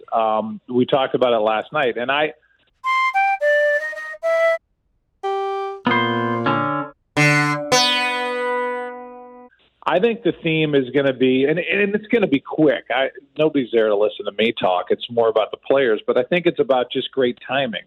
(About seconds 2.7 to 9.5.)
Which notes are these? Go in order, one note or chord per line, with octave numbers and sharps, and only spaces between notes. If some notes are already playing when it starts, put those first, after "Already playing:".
C6
G5
D5
D#5
D#5
E5
G4
A#2 B3 C5
D3 C#4
D3
B3